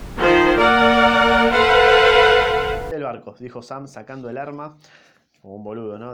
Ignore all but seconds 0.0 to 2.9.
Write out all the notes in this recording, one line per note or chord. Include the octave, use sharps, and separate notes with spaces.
D#3 F3 C5
A#3 A#4 D5 F#5
A4 B4 C5 F5 F#5